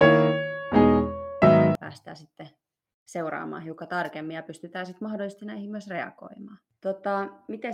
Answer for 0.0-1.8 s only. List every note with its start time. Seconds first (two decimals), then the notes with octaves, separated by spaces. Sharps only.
0.01 D#3 A#3 E4 C#5
0.72 E2 B2 G#3 D#4 G#4
1.42 G#2 D#3 F#3 B3 D#4 E5